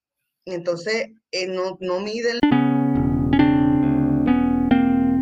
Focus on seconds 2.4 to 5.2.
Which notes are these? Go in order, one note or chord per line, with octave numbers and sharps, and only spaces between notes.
D4
C#3 B3 C#4
E1
C#4
C#3 C4 D4
D2
E1 B3 C#4
E1 A#3 C4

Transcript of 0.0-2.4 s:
Entonces, eh, no, no miden